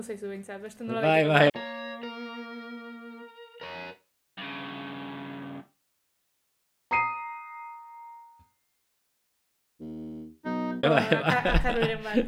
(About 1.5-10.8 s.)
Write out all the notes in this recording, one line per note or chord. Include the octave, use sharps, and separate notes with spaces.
A#3 C#5
A#4
A#4 C#5
G2 C#3
A#5 D#6 C7 D#7
D#2
B1 D#4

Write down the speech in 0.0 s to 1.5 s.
zaizu behintzat, beste nola Bai, bai,